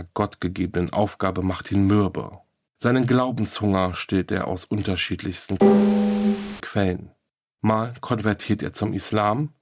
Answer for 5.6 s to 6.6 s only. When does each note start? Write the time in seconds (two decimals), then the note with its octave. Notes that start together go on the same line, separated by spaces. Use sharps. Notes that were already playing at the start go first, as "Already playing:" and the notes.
5.61 G#3 G4 B4 D#5 G5